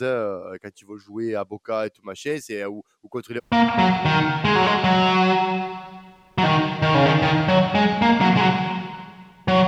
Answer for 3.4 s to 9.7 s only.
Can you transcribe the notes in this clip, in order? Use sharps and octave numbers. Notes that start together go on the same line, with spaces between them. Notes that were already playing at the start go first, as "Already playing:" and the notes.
A#3
F#3
D#3
G#3
F#3
G#3
F#3
F#3
D#3
D#3
C#3
D#3
D#3
F#3
G#3
A#3
F#3
G#3
F#3
F#3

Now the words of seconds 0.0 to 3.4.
Hein, euh, quand tu vas jouer à Boca et tout machin, ou, ou, contre les